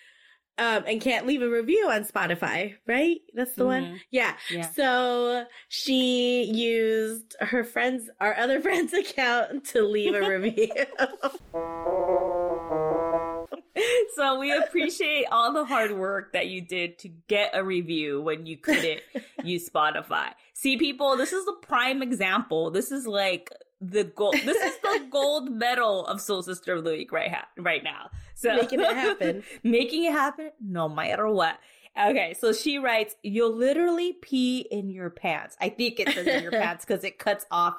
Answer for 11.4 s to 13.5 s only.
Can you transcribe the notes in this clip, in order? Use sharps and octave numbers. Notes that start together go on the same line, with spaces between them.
E3
F3
F#3
F3
F#3
F3
F#3
F3
E3
D#3
E3
E3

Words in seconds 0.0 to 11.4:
Um, and can't leave a review on Spotify, right? That's the one. Mhm. Yeah. Yeah. So she used her friend's, our other friend's account to leave a review.